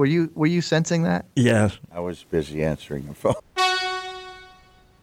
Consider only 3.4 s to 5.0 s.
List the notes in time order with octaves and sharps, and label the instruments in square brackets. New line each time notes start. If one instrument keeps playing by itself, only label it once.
[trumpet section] F#4